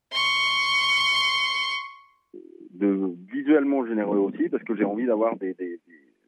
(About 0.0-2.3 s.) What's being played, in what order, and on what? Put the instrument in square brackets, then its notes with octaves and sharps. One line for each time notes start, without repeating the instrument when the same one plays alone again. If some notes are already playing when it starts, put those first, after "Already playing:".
[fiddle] C6 C#6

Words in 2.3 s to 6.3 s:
de visuellement généreux aussi, parce que j'ai envie d'avoir des, des, des,